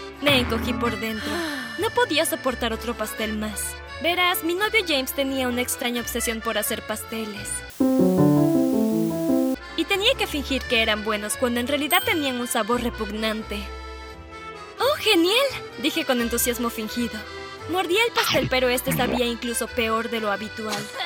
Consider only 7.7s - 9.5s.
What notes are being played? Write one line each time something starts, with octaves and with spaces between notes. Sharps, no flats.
C4
F#3
D3
E4
C4
A3
E3
E4
C4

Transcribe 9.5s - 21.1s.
Y tenía que fingir que eran buenos cuando en realidad tenían un sabor repugnante. ¡Oh, genial! dije con entusiasmo fingido. Mordí el pastel, pero este sabía incluso peor de lo habitual.